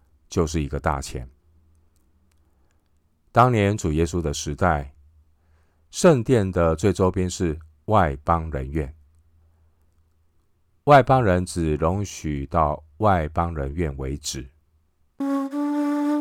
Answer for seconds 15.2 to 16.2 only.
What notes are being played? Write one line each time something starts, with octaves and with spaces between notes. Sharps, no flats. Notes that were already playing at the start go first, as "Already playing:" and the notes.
Already playing: C#4
D4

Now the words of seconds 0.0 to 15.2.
就是一个大钱。当年主耶稣的时代，圣殿的最周边是外邦人院，外邦人只容许到外邦人院为止。